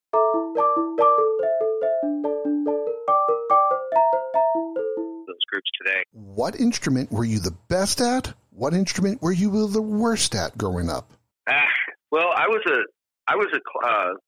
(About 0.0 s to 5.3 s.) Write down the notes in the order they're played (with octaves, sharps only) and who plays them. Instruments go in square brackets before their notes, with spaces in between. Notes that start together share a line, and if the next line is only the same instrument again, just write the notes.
[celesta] A4 E5 A#5 D6
E4
A#4 D5 A5 D6
E4
A#4 D5 A5 D6
A4
C5 E5
A4
C5 E5
D4
A4 D5 A5
D4
A4 D5 A5
A#4
D5 G5 D6
A#4
D5 G5 D6
C5
E5 A#5
C5
E5 A#5
E4
A4 C5
E4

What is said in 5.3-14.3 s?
those groups today. What instrument were you the best at? What instrument were you the worst at growing up? Uh, well, I was a I was a uh,